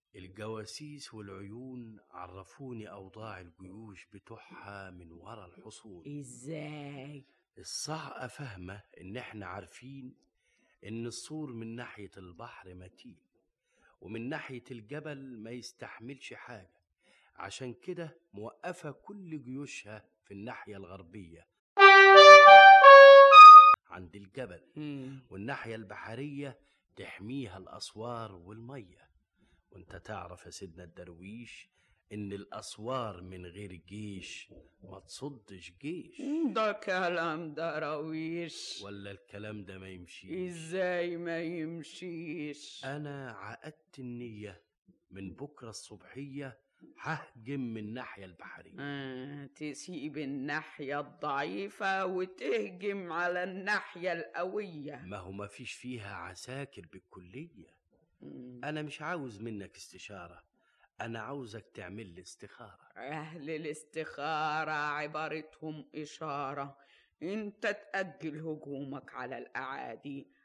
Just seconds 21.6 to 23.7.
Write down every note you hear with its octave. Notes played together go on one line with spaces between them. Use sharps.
G4
D5
G5
C#5
D#6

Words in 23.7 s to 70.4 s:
عند الجبل والناحية البحرية تحميها الأسوار والمية. وأنت تعرف يا سيدنا الدرويش إن الأسوار من غير جيش ما تصدش جيش. ده كلام دراويش ولا الكلام ده ما يمشيش؟ إزاي ما يمشيش؟ أنا عقدت النية من بكرة الصبحية ههجم من الناحية البحرية. آه تسيب الناحية الضعيفة وتهجم على الناحية القوية. ما هو ما فيش فيها عساكر بالكلية. أنا مش عاوز منك استشارة أنا عاوزك تعمل لي استخارة. أهل الاستخارة عبارتهم إشارة. أنت تأجل هجومك على الأعادي